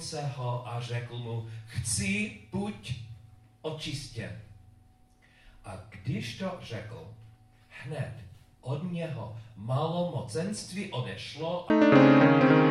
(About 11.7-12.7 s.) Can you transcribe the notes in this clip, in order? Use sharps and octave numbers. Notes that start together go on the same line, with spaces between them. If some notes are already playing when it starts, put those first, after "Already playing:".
Already playing: A3 D#4
D4
C#3 C4
C#4
D#3 C#4
C4
D#3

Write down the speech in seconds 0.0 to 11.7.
se ho a řekl mu, chci, buď očistěn. A když to řekl, hned od něho malomocenství odešlo